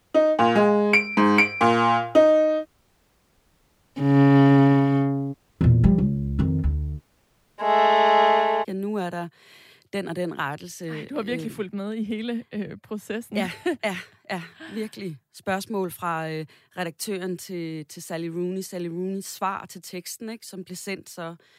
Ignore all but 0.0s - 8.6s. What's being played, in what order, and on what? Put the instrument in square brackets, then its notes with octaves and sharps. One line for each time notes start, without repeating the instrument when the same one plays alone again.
[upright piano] D#4
A#2
G#3
D7
G#2
D7
A#2
D#4
[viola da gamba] C#3
[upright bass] E2 A#2
F3 G3
C#2
F2 D#3
D2
[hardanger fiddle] G#3 A3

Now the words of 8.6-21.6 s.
Ja, nu er der den og den rettelse. Ej, du har virkelig øh, fulgt med i hele øh, processen. Ja, ja, ja, virkelig. Spørgsmål fra øh, redaktøren til, til Sally Rooney. Sally Rooneys svar til teksten, ikke, som blev sendt så